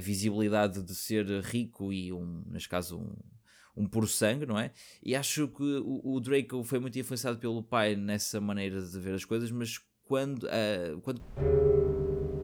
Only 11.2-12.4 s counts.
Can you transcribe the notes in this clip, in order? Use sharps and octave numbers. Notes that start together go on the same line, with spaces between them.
G1 D#2 C#3